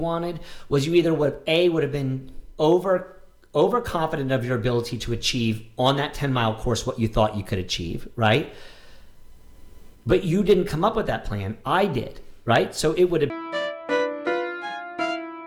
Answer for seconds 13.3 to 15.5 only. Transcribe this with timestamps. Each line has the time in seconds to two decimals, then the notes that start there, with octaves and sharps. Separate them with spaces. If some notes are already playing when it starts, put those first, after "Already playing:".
Already playing: E4
13.53 D5
13.89 D4 B4
14.26 F4 B4
14.62 G#5
14.99 E4 F5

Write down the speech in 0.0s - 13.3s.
wanted was you either would a would have been over overconfident of your ability to achieve on that 10 mile course what you thought you could achieve, right? But you didn't come up with that plan. I did, right? So it would have